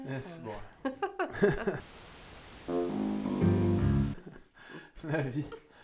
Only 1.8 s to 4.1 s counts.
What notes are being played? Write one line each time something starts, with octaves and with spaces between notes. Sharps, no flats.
F2
G#1
G1
G2 F3 G3
G1 C#2